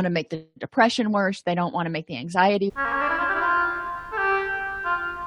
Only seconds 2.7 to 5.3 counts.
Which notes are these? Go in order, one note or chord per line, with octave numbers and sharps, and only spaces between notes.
C#4
A#3
C#4
D4
E4
F4
G4
E4
F4
A4
G4
F4